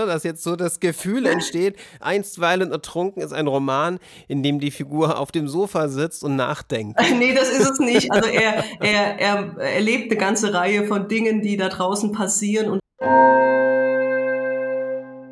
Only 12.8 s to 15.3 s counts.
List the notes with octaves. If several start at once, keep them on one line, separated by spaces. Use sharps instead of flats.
C3 C5 G#5 A#5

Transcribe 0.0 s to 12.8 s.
ne, dass jetzt so das Gefühl entsteht, einstweilen ertrunken ist ein Roman, in dem die Figur auf dem Sofa sitzt und nachdenkt. nee, das ist es nicht. Also er, er, er erlebt eine ganze Reihe von Dingen, die da draußen passieren und